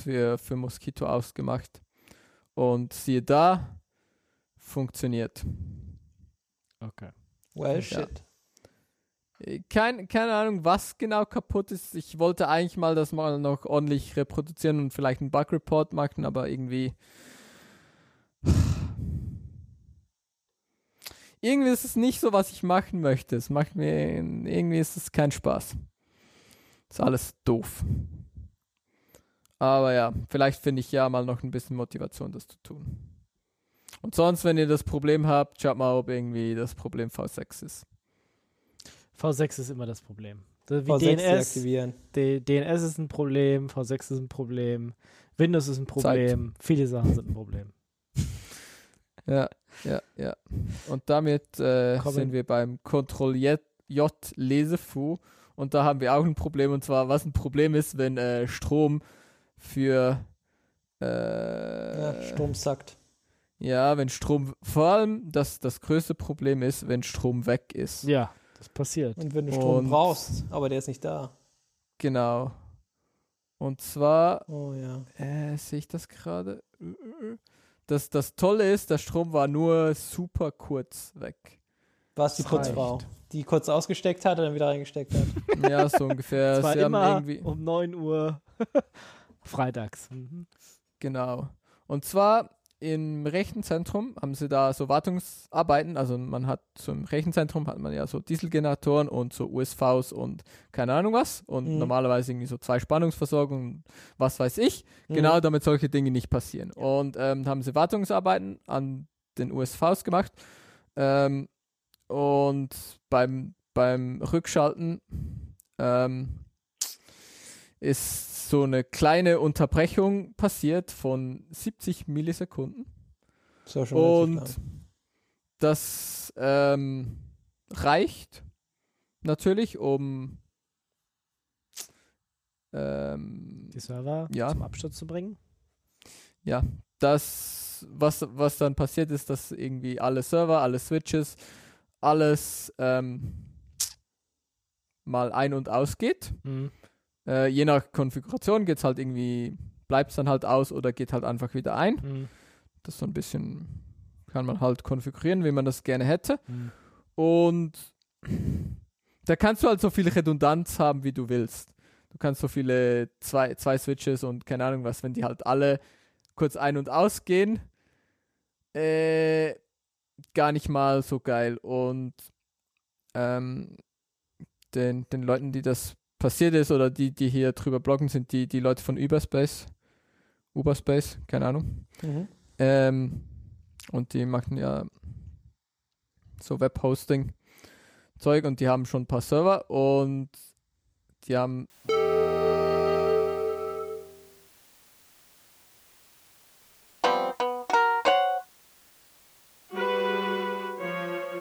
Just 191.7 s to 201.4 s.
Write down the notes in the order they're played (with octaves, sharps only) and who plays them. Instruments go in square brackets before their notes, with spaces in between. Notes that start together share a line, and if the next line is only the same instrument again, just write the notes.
[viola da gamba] E2 G4 D#5 [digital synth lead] A4
[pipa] F3 G3 B3 C4
B3
F#4 A#4
C5 C#5 F#5
[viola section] G3 F#4 G#4 B4
F3 C#5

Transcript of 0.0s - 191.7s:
für, für Mosquito ausgemacht. Und siehe da, funktioniert. Okay. Well, Ja. shit. Äh, Kein, keine Ahnung, was genau kaputt ist. Ich wollte eigentlich mal das mal noch ordentlich reproduzieren und vielleicht einen Bug-Report machen, aber irgendwie. Irgendwie ist es nicht so, was ich machen möchte. Es macht mir, irgendwie ist es kein Spaß. Ist alles doof. Aber ja, vielleicht finde ich ja mal noch ein bisschen Motivation, das zu tun. Und sonst, wenn ihr das Problem habt, schaut mal, ob irgendwie das Problem V6 ist. V6 ist immer das Problem. Das- Wie V6 DNS, deaktivieren. D DNS ist ein Problem, V6 ist ein Problem, Windows ist ein Problem, viele Sachen sind ein Problem. Ja, ja, ja. Und damit äh, sind wir beim Ctrl J, J Lesefu und da haben wir auch ein Problem und zwar, was ein Problem ist, wenn äh, Strom für äh, Ja, Strom sackt. ja, wenn Strom, vor allem das, das größte Problem ist, wenn Strom weg ist. Ja, das passiert. Und wenn du Strom Und- brauchst, aber der ist nicht da. Genau. Und zwar Oh ja. Äh, sehe ich das gerade? Das, das Tolle ist, der Strom war nur super kurz weg. War es die Putzfrau, die kurz ausgesteckt hat und dann wieder reingesteckt hat. Ja, so ungefähr. Es war Sie haben immer irgendwie, um 9 Uhr freitags. Mhm. genau. Und zwar im Rechenzentrum haben sie da so Wartungsarbeiten, also man hat im Rechenzentrum hat man ja so Dieselgeneratoren und so USVs und keine Ahnung was und Mhm. normalerweise irgendwie so zwei Spannungsversorgungen, was weiß ich, Mhm. genau damit solche Dinge nicht passieren. Und ähm, haben sie Wartungsarbeiten an den USVs gemacht ähm, und beim, beim Rückschalten ähm, ist so eine kleine Unterbrechung passiert von 70 Millisekunden. So Und das ähm, reicht natürlich, um ähm, Die Server Ja. zum Absturz zu bringen. ja, das, was, was dann passiert ist, dass irgendwie alle Server, alle Switches, alles ähm, mal ein- und ausgeht. Mhm. Äh, je nach Konfiguration geht's halt irgendwie, bleibt's dann halt aus oder geht halt einfach wieder ein. Mhm. Das so ein bisschen kann man halt konfigurieren, wie man das gerne hätte. Mhm. Und da kannst du halt so viel Redundanz haben, wie du willst. Du kannst so viele zwei, zwei Switches und keine Ahnung was, wenn die halt alle kurz ein- und ausgehen, äh, gar nicht mal so geil. Und ähm, den, den Leuten, die das passiert ist oder die, die hier drüber bloggen, sind die, die Leute von Uberspace. Uberspace, keine Ahnung. Mhm. Ähm, und die machen ja so Webhosting-Zeug und die haben schon ein paar Server und die haben